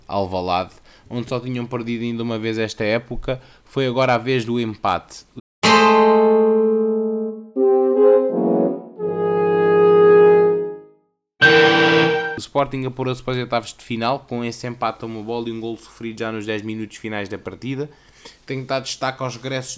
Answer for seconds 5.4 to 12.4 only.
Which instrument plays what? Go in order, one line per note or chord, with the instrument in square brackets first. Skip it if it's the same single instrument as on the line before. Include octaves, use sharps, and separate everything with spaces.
[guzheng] G#3 A3 C5 D#5
[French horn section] C4 G4
C4 G#4 C5
E3 F#3 G#3 A#3 B3 C#4
[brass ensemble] G#1 F3 D#4 G#4
[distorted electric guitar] D3 E3 [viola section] A#4 G5 [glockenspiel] G6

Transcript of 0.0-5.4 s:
Alvalade, onde só tinham perdido ainda uma vez esta época, foi agora a vez do empate. O